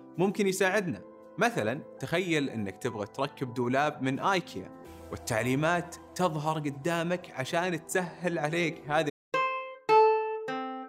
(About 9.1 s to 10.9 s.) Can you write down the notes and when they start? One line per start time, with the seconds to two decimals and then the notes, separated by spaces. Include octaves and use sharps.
9.34 C5
9.89 A4
10.48 C4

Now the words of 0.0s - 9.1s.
ممكن يساعدنا. مثلا تخيل إنك تبغى تركب دولاب من آيكيا والتعليمات تظهر قدامك عشان تسهل عليك هذه